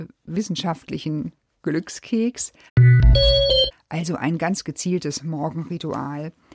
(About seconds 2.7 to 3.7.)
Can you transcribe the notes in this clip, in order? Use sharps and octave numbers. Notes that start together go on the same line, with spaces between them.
B2
A1
C#5
C5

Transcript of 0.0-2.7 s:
wissenschaftlichen Glückskeks,